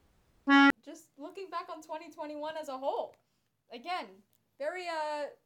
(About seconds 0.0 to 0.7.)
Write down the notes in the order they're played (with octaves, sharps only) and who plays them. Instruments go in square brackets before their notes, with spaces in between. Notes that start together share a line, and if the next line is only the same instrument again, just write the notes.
[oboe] C#4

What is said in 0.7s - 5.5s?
just looking back on 2021 as a whole? Again, very uh